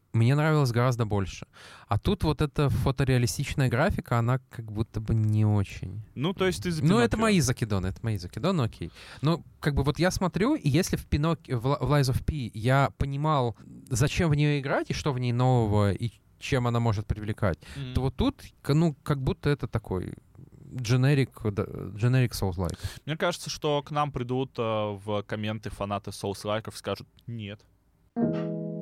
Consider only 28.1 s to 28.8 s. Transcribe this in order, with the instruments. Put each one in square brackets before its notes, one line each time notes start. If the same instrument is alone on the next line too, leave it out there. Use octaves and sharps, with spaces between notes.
[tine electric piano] A#3
[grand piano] E3 [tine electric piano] G#3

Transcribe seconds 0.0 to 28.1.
мне нравилась гораздо больше. А тут вот эта фотореалистичная графика, она как будто бы не очень. Ну, то есть ты за Ну, это мои закидоны, это мои закидоны, окей. Но как бы вот я смотрю, и если в Пиноккио, в, Li- в Lies of P я понимал, зачем в нее играть и что в ней нового, и чем она может привлекать, Мгм. то вот тут, ну, как будто это такой generic, generic Souls-like. Мне кажется, что к нам придут э, в комменты фанаты соус-лайков скажут «нет».